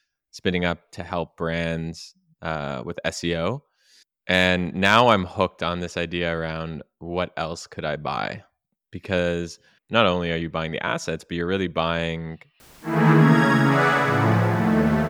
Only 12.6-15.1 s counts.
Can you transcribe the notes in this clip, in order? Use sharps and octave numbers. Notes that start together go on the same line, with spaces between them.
D#3 E3 A3 A#3 E4 G#4
C#3 C#4 A#5 G#6
G#4 B4 D5 E5 F#5
A2 F3
D#2 A3